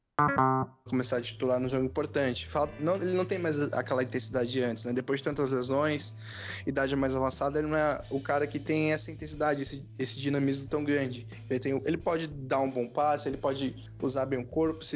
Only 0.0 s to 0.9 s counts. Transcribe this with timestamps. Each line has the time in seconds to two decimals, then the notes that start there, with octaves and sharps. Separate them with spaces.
0.19 D3
0.28 C#4
0.38 C3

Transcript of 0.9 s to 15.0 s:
começar a titular no jogo importante. Falta, não, ele não tem mais aquela intensidade de antes, né? Depois de tantas lesões, idade mais avançada, ele não é o cara que tem essa intensidade, esse, esse dinamismo tão grande. Ele, tem, ele pode dar um bom passe, ele pode usar bem o corpo, se